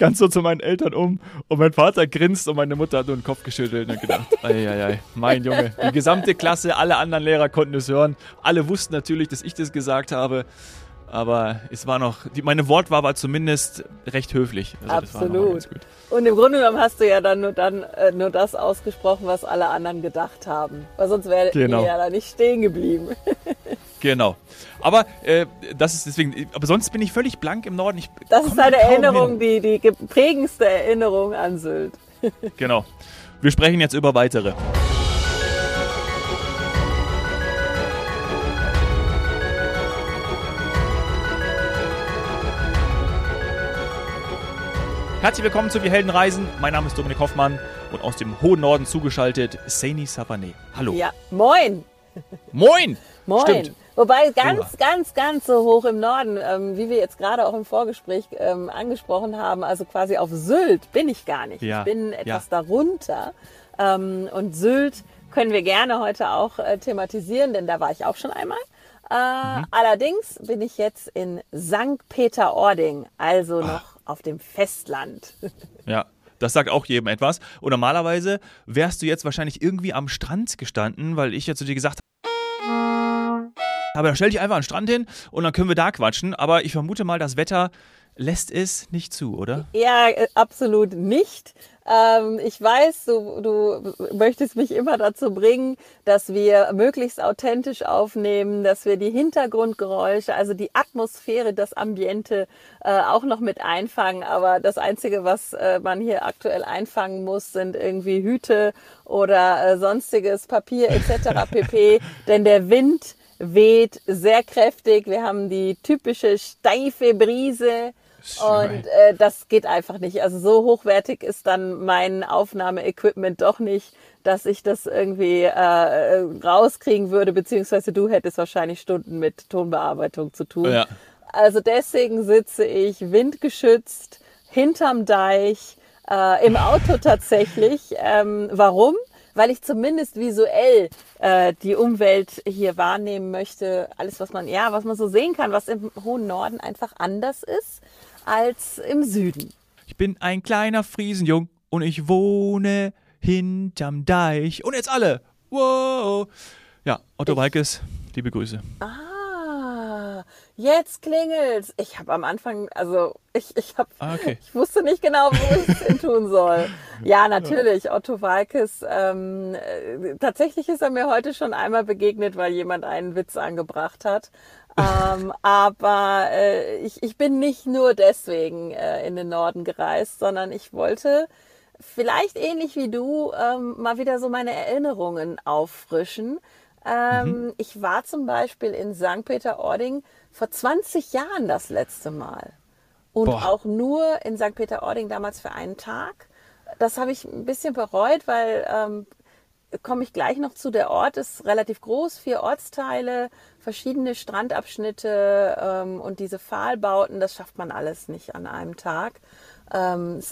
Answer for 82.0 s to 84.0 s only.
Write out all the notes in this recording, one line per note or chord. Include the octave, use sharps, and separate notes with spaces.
A#4
A#3 G#4
E5 F#5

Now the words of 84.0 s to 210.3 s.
habe, stell dich einfach an den Strand hin und dann können wir da quatschen. Aber ich vermute mal, das Wetter lässt es nicht zu, oder? Ja, äh, absolut nicht. Ähm, ich weiß, du, du möchtest mich immer dazu bringen, dass wir möglichst authentisch aufnehmen, dass wir die Hintergrundgeräusche, also die Atmosphäre, das Ambiente äh, auch noch mit einfangen. Aber das Einzige, was äh, man hier aktuell einfangen muss, sind irgendwie Hüte oder äh, sonstiges Papier etc. pp. Denn der Wind weht sehr kräftig. Wir haben die typische steife Brise. Und äh, das geht einfach nicht. Also so hochwertig ist dann mein Aufnahmeequipment doch nicht, dass ich das irgendwie äh, rauskriegen würde, beziehungsweise du hättest wahrscheinlich Stunden mit Tonbearbeitung zu tun. Ja. Also deswegen sitze ich windgeschützt hinterm Deich, äh, im Auto tatsächlich. Ähm, warum? Weil ich zumindest visuell äh, die Umwelt hier wahrnehmen möchte. Alles, was man, ja, was man so sehen kann, was im hohen Norden einfach anders ist als im Süden. Ich bin ein kleiner Friesenjung und ich wohne hinterm Deich. Und jetzt alle. Wow. Ja, Otto Walkes, liebe Grüße. Ah, jetzt klingelt's. Ich habe am Anfang, also ich, ich habe, Ah, okay. ich wusste nicht genau, wo ich es hin tun soll. Ja, natürlich. Otto Walkes. Ähm, äh, tatsächlich ist er mir heute schon einmal begegnet, weil jemand einen Witz angebracht hat. Ähm, aber äh, ich, ich bin nicht nur deswegen äh, in den Norden gereist, sondern ich wollte vielleicht ähnlich wie du ähm, mal wieder so meine Erinnerungen auffrischen. Ähm, mhm. Ich war zum Beispiel in St. Peter-Ording vor 20 Jahren das letzte Mal. Und Boah. auch nur in St. Peter-Ording damals für einen Tag. Das habe ich ein bisschen bereut, weil ähm, komme ich gleich noch zu. Der Ort ist relativ groß, vier Ortsteile, verschiedene Strandabschnitte ähm, und diese Pfahlbauten, das schafft man alles nicht an einem Tag. Ähm, es